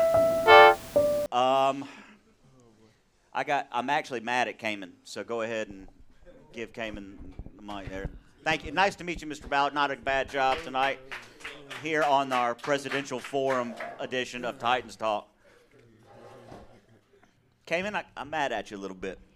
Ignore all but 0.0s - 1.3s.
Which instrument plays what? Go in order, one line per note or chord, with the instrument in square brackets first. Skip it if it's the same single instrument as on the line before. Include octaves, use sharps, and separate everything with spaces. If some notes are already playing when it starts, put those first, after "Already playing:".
Already playing: [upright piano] E5
E5
[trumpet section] F4 A4 D5 G5
[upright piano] D5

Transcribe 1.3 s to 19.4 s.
Um, I got. I'm actually mad at Cayman, so go ahead and give Cayman the mic there. Thank you. Nice to meet you, Mr. Ballard. Not a bad job tonight here on our presidential forum edition of Titans Talk. Cayman, I, I'm mad at you a little bit.